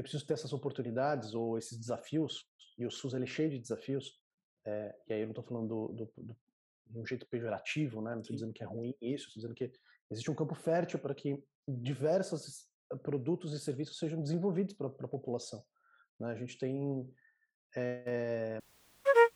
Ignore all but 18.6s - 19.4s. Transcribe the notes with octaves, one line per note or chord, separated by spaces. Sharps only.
C#5
A#4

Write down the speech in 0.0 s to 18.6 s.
preciso ter essas oportunidades ou esses desafios, e o SUS ele é cheio de desafios, é, e aí eu não estou falando do, do, do, de um jeito pejorativo, né? não estou dizendo que é ruim isso, estou dizendo que existe um campo fértil para que diversos produtos e serviços sejam desenvolvidos para a população. Né? A gente tem é,